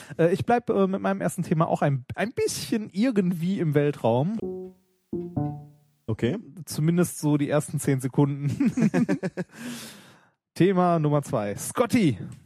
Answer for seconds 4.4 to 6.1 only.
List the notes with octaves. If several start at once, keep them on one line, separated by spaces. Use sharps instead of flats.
F#3
F3
D3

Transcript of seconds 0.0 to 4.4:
Äh, ich bleib äh, mit meinem ersten Thema auch ein, ein bisschen irgendwie im Weltraum.